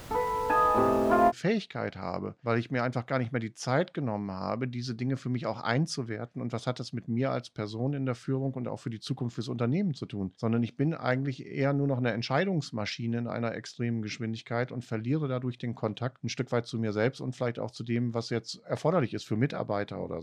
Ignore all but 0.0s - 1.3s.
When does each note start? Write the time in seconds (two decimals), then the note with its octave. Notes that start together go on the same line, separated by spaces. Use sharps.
0.11 A4 B4
0.50 D#5 G#5 A5
0.74 A2 C3
1.09 E4 F4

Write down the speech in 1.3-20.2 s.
Fähigkeit habe, weil ich mir einfach gar nicht mehr die Zeit genommen habe, diese Dinge für mich auch einzuwerten und was hat das mit mir als Person in der Führung und auch für die Zukunft fürs Unternehmen zu tun, sondern ich bin eigentlich eher nur noch eine Entscheidungsmaschine in einer extremen Geschwindigkeit und verliere dadurch den Kontakt ein Stück weit zu mir selbst und vielleicht auch zu dem, was jetzt erforderlich ist für Mitarbeiter oder